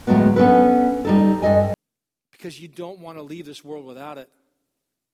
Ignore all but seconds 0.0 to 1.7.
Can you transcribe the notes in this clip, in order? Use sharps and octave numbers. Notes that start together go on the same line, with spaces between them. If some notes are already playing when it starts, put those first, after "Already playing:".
D2 A2 F#3 G#3 A3 B3
B3 C#4 D4 A4 B4
G3 D#4 A4
G2 A4 D#5 G#5